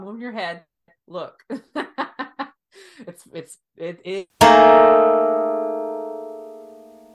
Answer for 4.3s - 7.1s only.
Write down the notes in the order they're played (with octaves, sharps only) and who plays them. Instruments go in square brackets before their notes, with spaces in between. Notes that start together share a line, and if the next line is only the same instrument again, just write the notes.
[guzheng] A3 A#3 D#4 G#4 A4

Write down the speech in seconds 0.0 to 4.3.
moving your head. Look. It's it's it